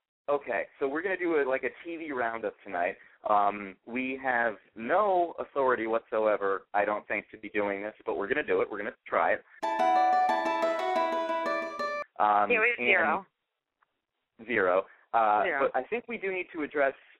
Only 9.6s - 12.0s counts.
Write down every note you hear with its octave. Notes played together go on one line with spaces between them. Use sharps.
E4 A5
E4 F#5
D5
D5
E4 A5
E4 A5
B4 E5
F#4 F#5
E4 B5
B4
E4
D5
D5
D5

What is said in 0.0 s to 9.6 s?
okay, so we're going to do a, like a TV roundup tonight. Um, we have no authority whatsoever, I don't think, to be doing this, but we're going to do it. We're going to try it.